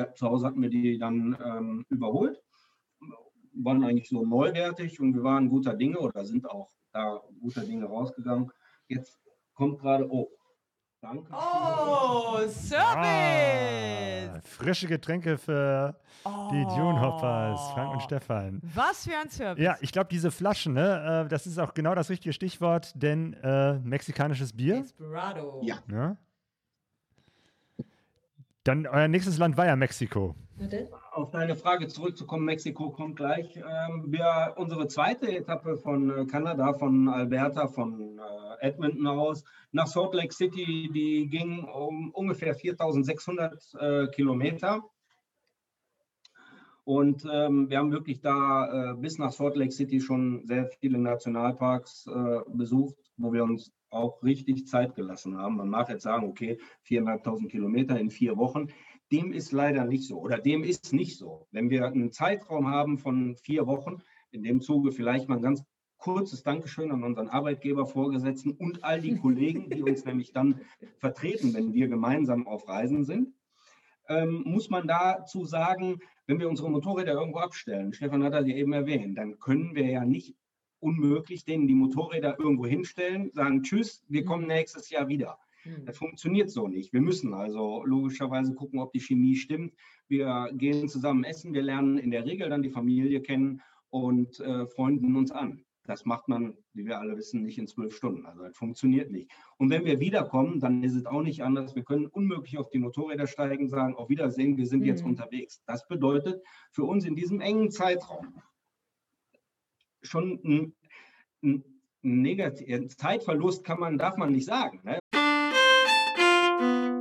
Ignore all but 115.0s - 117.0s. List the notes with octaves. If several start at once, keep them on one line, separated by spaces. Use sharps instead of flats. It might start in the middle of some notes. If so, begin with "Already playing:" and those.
D4
C5
A5
F4
B3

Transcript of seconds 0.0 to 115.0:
Wir, zu Hause hatten wir die dann ähm, überholt, waren eigentlich so neuwertig und wir waren guter Dinge oder sind auch da guter Dinge rausgegangen. Jetzt kommt gerade, oh, Danke. Oh, Service! Ah, frische Getränke für oh. die Dune Hoppers, Frank und Stefan. Was für ein Service. Ja, ich glaube, diese Flaschen, ne, äh, das ist auch genau das richtige Stichwort, denn äh, mexikanisches Bier. Desperado. Ja. ja. Dann euer nächstes Land war ja Mexiko. Auf deine Frage zurückzukommen, Mexiko kommt gleich. Ähm, wir, unsere zweite Etappe von äh, Kanada, von Alberta, von äh, Edmonton aus nach Salt Lake City, die ging um ungefähr 4600 äh, Kilometer. Und ähm, wir haben wirklich da äh, bis nach Salt Lake City schon sehr viele Nationalparks äh, besucht, wo wir uns auch richtig Zeit gelassen haben. Man mag jetzt sagen, okay, viereinhalbtausend Kilometer in vier Wochen. Dem ist leider nicht so oder dem ist nicht so. Wenn wir einen Zeitraum haben von vier Wochen, in dem Zuge vielleicht mal ein ganz kurzes Dankeschön an unseren Arbeitgeber, Vorgesetzten und all die Kollegen, die uns nämlich dann vertreten, wenn wir gemeinsam auf Reisen sind. Ähm, muss man dazu sagen, wenn wir unsere Motorräder irgendwo abstellen, Stefan hat das ja eben erwähnt, dann können wir ja nicht unmöglich, denen die Motorräder irgendwo hinstellen, sagen Tschüss, wir kommen mhm. nächstes Jahr wieder. Mhm. Das funktioniert so nicht. Wir müssen also logischerweise gucken, ob die Chemie stimmt. Wir gehen zusammen essen, wir lernen in der Regel dann die Familie kennen und äh, freunden uns an. Das macht man, wie wir alle wissen, nicht in zwölf Stunden. Also das funktioniert nicht. Und wenn wir wiederkommen, dann ist es auch nicht anders. Wir können unmöglich auf die Motorräder steigen, sagen, auf Wiedersehen, wir sind mhm. jetzt unterwegs. Das bedeutet für uns in diesem engen Zeitraum schon ein, ein negativen Zeitverlust kann man, darf man nicht sagen, ne?